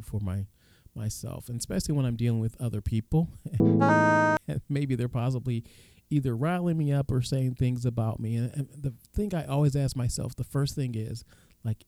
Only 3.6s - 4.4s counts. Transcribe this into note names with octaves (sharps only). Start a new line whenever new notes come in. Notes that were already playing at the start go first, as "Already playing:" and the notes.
Already playing: A2 E3 G#3 B3 E4
C#4
D#4